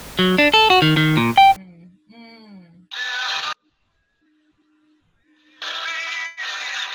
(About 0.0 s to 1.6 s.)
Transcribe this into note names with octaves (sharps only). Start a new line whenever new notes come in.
F#3
D4
A4
F#4
D#3
D#3
A#2
G5